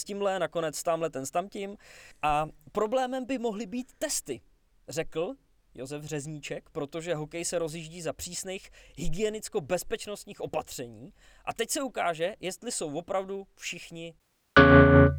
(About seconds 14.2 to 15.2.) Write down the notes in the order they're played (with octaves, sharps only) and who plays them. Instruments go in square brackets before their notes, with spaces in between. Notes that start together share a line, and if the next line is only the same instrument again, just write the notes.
[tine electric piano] E2 C#3 C#5 D6 F#6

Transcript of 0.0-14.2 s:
tímhle, nakonec tamhle ten s tamtím. A problémem by mohly být testy, řekl Josef Řezníček, protože hokej se rozjíždí za přísných hygienicko-bezpečnostních opatření a teď se ukáže, jestli jsou opravdu všichni